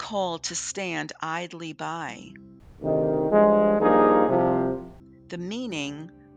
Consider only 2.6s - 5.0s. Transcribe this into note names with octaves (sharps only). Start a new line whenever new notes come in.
D2 C3 D#3
G2 F3 G#3
G2 F3 A#3 D#4 G#4
C2 C3 F3